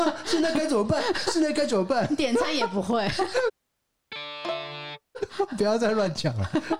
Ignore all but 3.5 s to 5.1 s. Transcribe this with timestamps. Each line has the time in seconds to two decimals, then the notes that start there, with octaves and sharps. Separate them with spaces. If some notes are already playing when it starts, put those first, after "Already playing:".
4.12 A4 D5
4.45 F4 E5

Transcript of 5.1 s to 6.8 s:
不要再乱讲了。